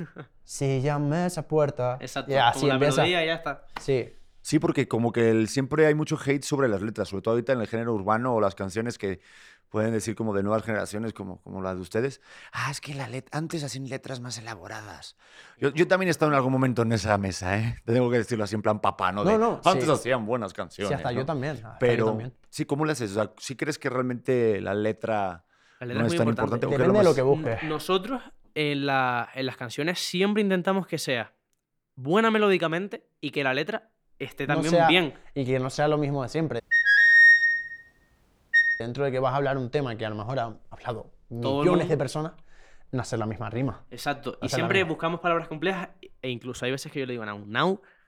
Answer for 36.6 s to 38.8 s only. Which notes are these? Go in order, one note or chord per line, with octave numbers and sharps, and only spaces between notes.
A#6
G#6
A#6
A#6